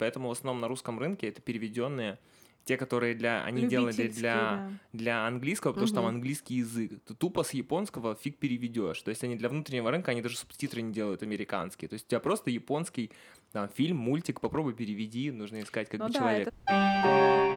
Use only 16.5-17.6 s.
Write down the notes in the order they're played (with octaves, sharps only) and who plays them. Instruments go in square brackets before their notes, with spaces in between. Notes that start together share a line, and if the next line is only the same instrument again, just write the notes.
[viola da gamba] G3 [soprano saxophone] G5
[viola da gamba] C#3 G#3 [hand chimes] G4 F#5 A#5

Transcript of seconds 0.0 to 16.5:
Поэтому в основном на русском рынке это переведенные те, которые для они делали для да. для английского, потому что там английский язык. Ты тупо с японского фиг переведешь. То есть они для внутреннего рынка они даже субтитры не делают американские. То есть у тебя просто японский там фильм, мультик, попробуй переведи, нужно искать как Ну бы да, человека.